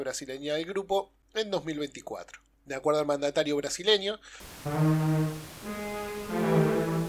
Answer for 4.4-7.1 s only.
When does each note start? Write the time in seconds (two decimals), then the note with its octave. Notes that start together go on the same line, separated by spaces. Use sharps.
4.65 D3
4.75 D#3
5.63 G#3
6.29 F3 G3 A3
6.42 E3
6.55 D#3
6.68 E3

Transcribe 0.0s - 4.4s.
brasileña del grupo en 2024. De acuerdo al mandatario brasileño,